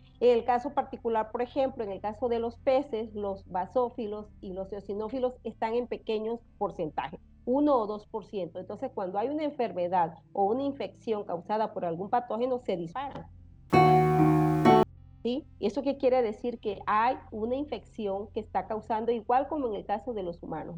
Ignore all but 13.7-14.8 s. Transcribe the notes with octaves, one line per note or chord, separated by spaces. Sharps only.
D#2 F#4
D#3
A3 F#4